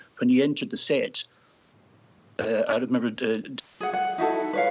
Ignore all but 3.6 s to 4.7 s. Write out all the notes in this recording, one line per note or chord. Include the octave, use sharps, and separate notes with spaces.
G#4 F#5
F#5
D#4 E4 F#4 A4
B4 C#5 F5